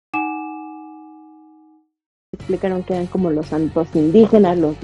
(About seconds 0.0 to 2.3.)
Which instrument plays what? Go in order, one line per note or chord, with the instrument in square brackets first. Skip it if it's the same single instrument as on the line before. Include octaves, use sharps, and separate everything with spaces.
[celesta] D#4 F#5 G#5 D6 E7